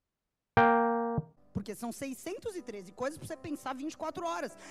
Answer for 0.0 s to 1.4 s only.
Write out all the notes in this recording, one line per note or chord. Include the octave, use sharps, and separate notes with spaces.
A#3 G5